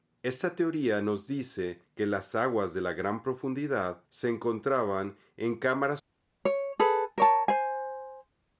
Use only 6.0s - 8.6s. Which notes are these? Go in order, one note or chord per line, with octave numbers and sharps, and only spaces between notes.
C#5
G#4 A4 B4
A#4 C#5 A5
C5 G#5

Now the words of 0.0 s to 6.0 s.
Esta teoría nos dice que las aguas de la gran profundidad se encontraban en cámaras